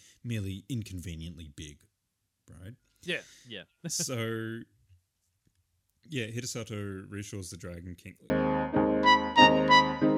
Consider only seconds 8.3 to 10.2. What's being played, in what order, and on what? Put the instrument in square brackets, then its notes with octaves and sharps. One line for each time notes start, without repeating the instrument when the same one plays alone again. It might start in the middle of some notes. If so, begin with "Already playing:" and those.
Already playing: [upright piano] D#2 D#3 G#3 C4 D#4
D#2 D#3 G#3 C4 D#4
[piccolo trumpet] B5
[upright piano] D#2 D#3 G#3 C4 D#4 [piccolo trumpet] A#5
[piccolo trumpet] B5
[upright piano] D#3 G#3 C4 D#4